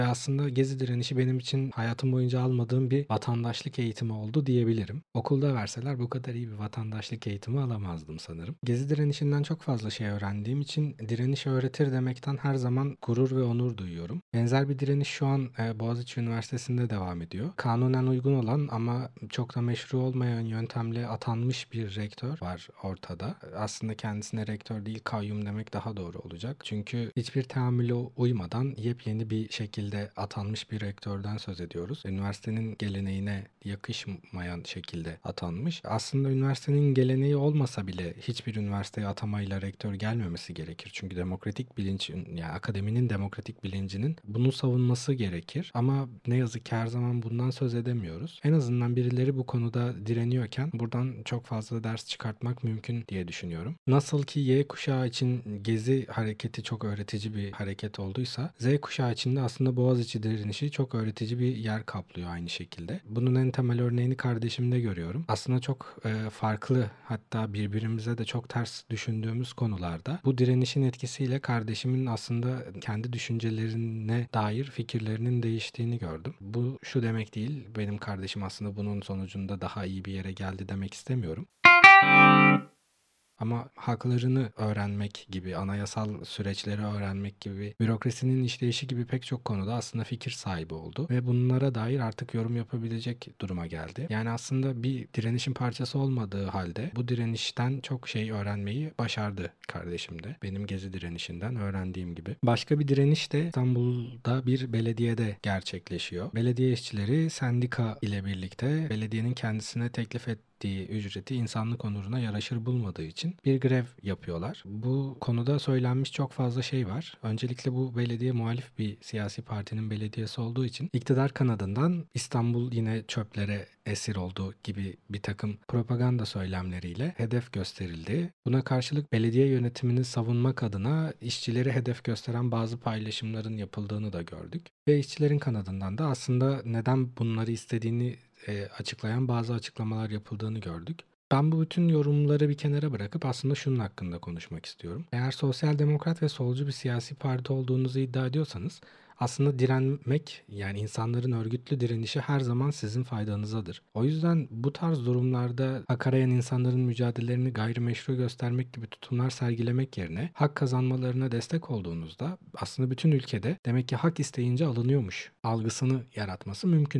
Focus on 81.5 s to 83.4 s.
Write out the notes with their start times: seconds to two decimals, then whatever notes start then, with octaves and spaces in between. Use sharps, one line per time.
81.65 F4
81.84 G4
82.02 D3 G3 C4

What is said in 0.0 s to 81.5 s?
Ve aslında gezi direnişi benim için hayatım boyunca almadığım bir vatandaşlık eğitimi oldu diyebilirim. Okulda verseler bu kadar iyi bir vatandaşlık eğitimi alamazdım sanırım. Gezi direnişinden çok fazla şey öğrendiğim için direniş öğretir demekten her zaman gurur ve onur duyuyorum. Benzer bir direniş şu an e, Boğaziçi Üniversitesi'nde devam ediyor. Kanunen uygun olan ama çok da meşru olmayan yöntemle atanmış bir rektör var ortada. Aslında kendisine rektör değil kayyum demek daha doğru olacak. Çünkü hiçbir teamüle uymadan yepyeni bir şekilde atanmış bir rektörden söz ediyoruz. Üniversitenin geleneğine yakışmayan şekilde atanmış. Aslında üniversitenin geleneği olmasa bile hiçbir üniversiteye atamayla rektör gelmemesi gerekir. Çünkü demokratik bilinç yani akademinin demokratik bilincinin bunu savunması gerekir. Ama ne yazık ki her zaman bundan söz edemiyoruz. En azından birileri bu konuda direniyorken buradan çok fazla ders çıkartmak mümkün diye düşünüyorum. Nasıl ki Y kuşağı için gezi hareketi çok öğretici bir hareket olduysa Z kuşağı için de aslında Boğaziçi direnişi çok öğretici bir yer kaplıyor aynı şekilde. Bunun en temel örneğini kardeşimde görüyorum. Aslında çok e, farklı hatta birbirimize de çok ters düşündüğümüz konularda bu direnişin etkisiyle kardeşimin aslında kendi düşüncelerine dair fikirlerinin değiştiğini gördüm. Bu şu demek değil. Benim kardeşim aslında bunun sonucunda daha iyi bir yere geldi demek istemiyorum.